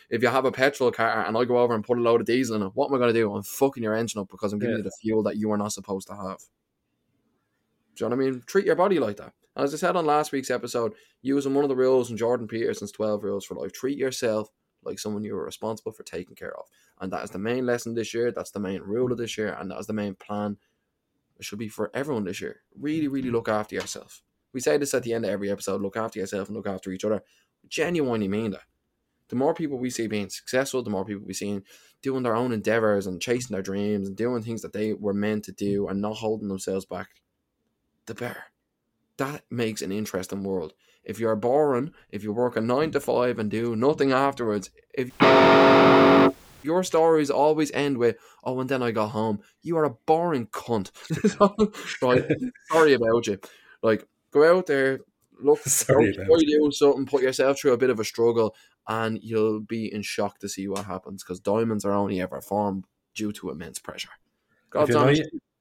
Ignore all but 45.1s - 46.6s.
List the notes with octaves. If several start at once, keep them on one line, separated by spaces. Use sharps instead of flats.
C#4 F#4 G#4 A#4 C5 E5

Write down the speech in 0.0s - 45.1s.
If you have a petrol car and I go over and put a load of diesel in it, what am I going to do? I'm fucking your engine up because I'm giving Yeah. you the fuel that you are not supposed to have. Do you know what I mean? Treat your body like that. As I said on last week's episode, using one of the rules in Jordan Peterson's 12 rules for life, treat yourself like someone you are responsible for taking care of. And that is the main lesson this year. That's the main rule of this year. And that is the main plan it should be for everyone this year. Really, really mm-hmm. look after yourself. We say this at the end of every episode look after yourself and look after each other. Genuinely mean that. The more people we see being successful, the more people we see doing their own endeavors and chasing their dreams and doing things that they were meant to do and not holding themselves back, the better. That makes an interesting world. If you're boring, if you work a nine to five and do nothing afterwards, if